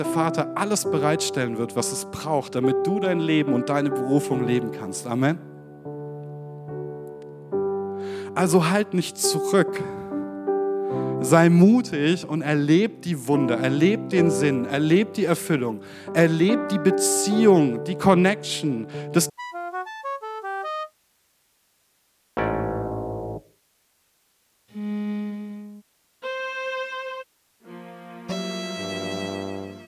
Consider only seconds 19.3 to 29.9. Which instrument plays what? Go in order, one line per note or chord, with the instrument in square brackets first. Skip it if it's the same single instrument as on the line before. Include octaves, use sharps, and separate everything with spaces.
[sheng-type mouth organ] B5
F4
F#4
A5
C#5
A4
G4
D#5
[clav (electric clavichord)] A1 G#2 A3 C#4 D5
[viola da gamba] G#3
[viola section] C5
F3 A#3
[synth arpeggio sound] F#3 G3 [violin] E5
[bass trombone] G2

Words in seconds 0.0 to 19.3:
der Vater alles bereitstellen wird, was es braucht, damit du dein Leben und deine Berufung leben kannst. Amen. Also halt nicht zurück. Sei mutig und erleb die Wunder, erleb den Sinn, erleb die Erfüllung, erleb die Beziehung, die Connection, das